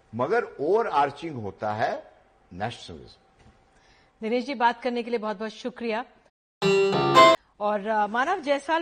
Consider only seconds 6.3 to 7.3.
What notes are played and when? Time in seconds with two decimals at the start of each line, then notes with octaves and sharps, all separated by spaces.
6.62 G3
6.93 C#2
7.15 C4 E4 B4 C6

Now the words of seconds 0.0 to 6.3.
मगर ओवर आर्चिंग होता है नेशनलिज्म दिनेश जी, बात करने के लिए बहुत बहुत शुक्रिया।